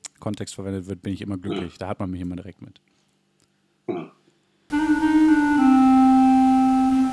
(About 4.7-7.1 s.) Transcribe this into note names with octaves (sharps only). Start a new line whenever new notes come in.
D4
D#4
D4
D#4
D4
C4
C4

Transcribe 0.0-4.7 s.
Kontext verwendet wird, bin ich immer glücklich. Da hat man mich immer direkt mit. Ja.